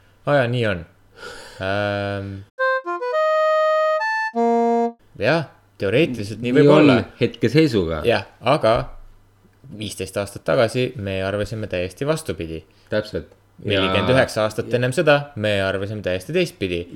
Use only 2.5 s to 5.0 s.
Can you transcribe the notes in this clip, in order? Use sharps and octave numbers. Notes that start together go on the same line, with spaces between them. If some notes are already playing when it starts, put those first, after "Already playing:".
C5
F4
B4
D#5
A5
A#3